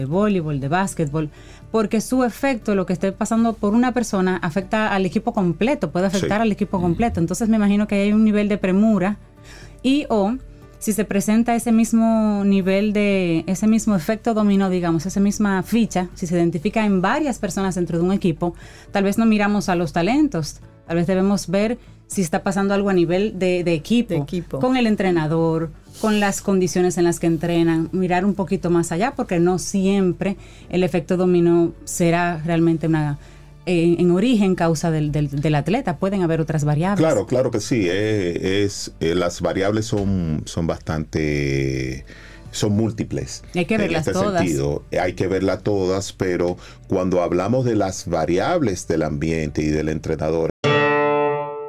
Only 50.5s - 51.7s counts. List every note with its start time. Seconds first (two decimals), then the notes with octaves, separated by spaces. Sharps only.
50.64 D3